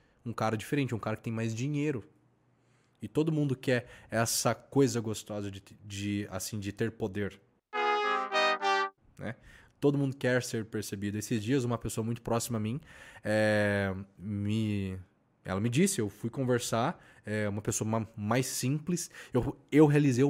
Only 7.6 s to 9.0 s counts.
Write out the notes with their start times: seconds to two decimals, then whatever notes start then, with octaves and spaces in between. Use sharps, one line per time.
7.74 B3 F4 G#4
8.03 G#3 C4 G4
8.31 G3 B3 D#4 G4 D#5
8.59 G3 D4 G4